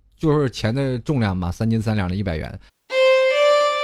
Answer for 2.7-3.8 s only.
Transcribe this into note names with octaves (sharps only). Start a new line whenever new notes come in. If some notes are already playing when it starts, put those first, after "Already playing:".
C5
D5